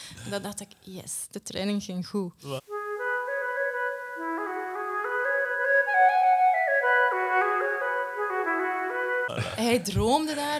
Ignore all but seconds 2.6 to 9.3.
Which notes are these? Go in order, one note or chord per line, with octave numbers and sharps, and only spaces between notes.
G#4
B4
C#5
B4
C#5
B4
E4
G#4
F#4
G#4
B4
C#5
B4
B4
C#5
G#5
F#5
G#5
F#5
F#5
E5
C#5
B4
F#4
G#4
C#5
B4
G#4
F#4
E4
F#4
B4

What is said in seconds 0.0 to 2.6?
En dan dacht ik, yes, de training ging goed.